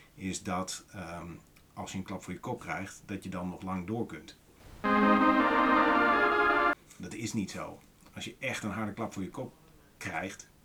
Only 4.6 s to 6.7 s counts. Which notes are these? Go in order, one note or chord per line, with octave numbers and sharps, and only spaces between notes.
G#3 C4
C4 D#4
C4 D#4
D#4
A#3 D4
C4 D#4
A#3 D4
D4 F4
F4 G#4
F4 G#4
D4 F4